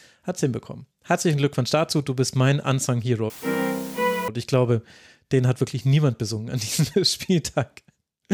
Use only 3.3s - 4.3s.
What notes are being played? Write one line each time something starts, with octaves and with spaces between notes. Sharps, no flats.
G2 E3 G3 C4 A#4
F#3 A3 B4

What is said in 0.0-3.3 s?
hat es hinbekommen. Herzlichen Glückwunsch dazu, du bist mein Unsung Hero.